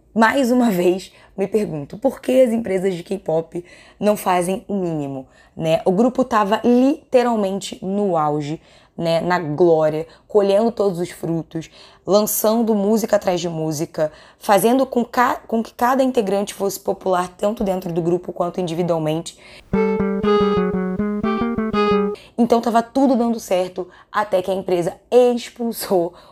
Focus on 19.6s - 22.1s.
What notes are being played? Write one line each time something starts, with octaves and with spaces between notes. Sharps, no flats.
G3 A4
G3
G#3 G#4
G3
F#3
F#3
G#3
A3 G4
A#3
A3
G#3 G#4
G3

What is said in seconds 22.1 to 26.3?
Então estava tudo dando certo até que a empresa expulsou